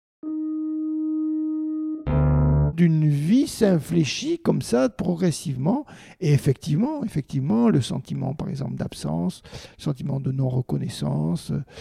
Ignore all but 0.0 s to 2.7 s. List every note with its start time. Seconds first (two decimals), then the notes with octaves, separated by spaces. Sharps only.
0.23 D#4
2.07 D2 B3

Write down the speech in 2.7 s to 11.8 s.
d'une vie s'infléchit comme ça progressivement. Et effectivement, effectivement, le sentiment, par exemple, d'absence, sentiment de non-reconnaissance,